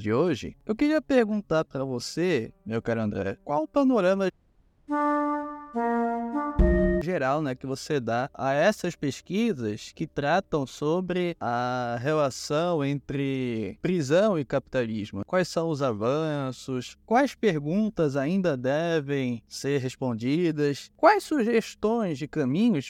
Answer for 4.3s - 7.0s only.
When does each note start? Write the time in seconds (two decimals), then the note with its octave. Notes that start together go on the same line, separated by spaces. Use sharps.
4.89 D4
5.74 A#3
6.33 D4
6.59 F#3 F4 D#5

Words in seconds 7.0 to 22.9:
geral né, que você dá a essas pesquisas que tratam sobre a relação entre prisão e capitalismo? Quais são os avanços? Quais perguntas ainda devem ser respondidas? Quais sugestões de caminhos